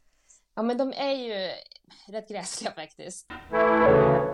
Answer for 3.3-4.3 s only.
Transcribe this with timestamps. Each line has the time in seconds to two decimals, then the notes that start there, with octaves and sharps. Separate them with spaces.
3.51 E3 A3 E4
3.81 B4
3.86 D2 C#3 E3 A4 C#5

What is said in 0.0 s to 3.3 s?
Ja, men de är ju rätt gräsliga faktiskt.